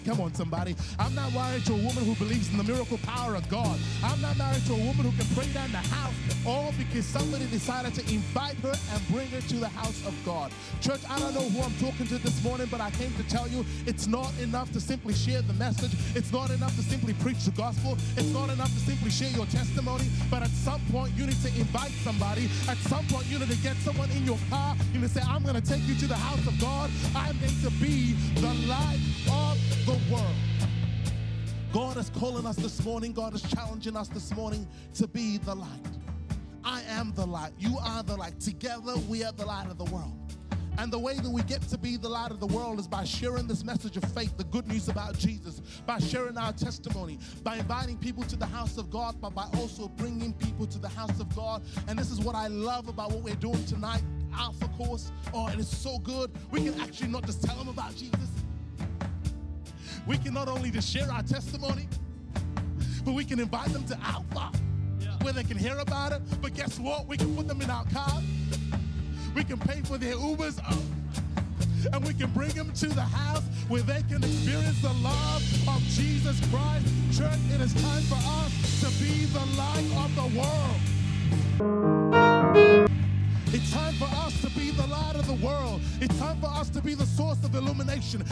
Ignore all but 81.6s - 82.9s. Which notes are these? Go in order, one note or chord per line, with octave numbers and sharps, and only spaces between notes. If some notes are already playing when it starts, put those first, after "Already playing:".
Already playing: F#2 G#3
D#3
G#1 A#4
F#2
G#4
G#3